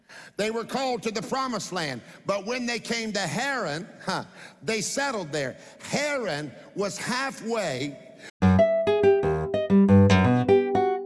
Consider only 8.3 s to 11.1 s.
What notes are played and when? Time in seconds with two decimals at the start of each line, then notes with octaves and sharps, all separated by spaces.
8.42 F#2
8.59 E5
8.87 G#4
9.03 G4
9.23 D#2
9.54 D#5
9.70 G3
9.88 G2
10.09 F#2
10.24 B2
10.48 G4
10.75 F#4